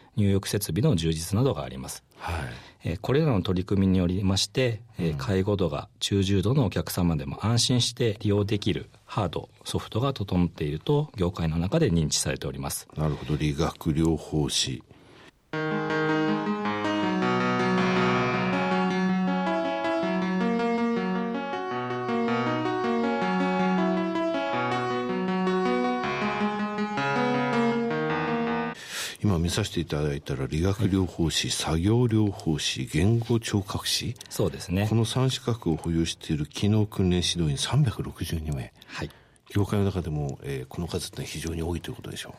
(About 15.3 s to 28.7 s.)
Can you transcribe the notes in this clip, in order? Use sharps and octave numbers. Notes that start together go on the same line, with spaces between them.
D#3
G#3
D#3
D#4
G#3
G#3
G#2
D#4
F#3
B2
B2
F#3
C#2
B2
C#2
F#3
C#4
F#3
F#3
F#3
C#4
E4
C#4
E4
F#3
F#3
A#3
A#3
A#3
F#3
A#3
C#4
F#4
B2
F#4
A#3
B2
D#4
F#4
A#3
C#4
F#3
C#4
F#3
E4
E4
E4
C#4
B2
F#4
B3
F#3
F#3
F#4
B3
F#4
C#2
G#3
G#3
G#3
G#3
C#3
B3
C#3
A#3
A#3
D#3
E2
A#3
E2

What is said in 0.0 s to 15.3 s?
入浴設備の充実などがあります。はいえこれらの取り組みによりまして、え介護度が中重度のお客様でも安心して利用できるハード、ソフトが整っていると業界の中で認知されております。なるほど、理学療法士。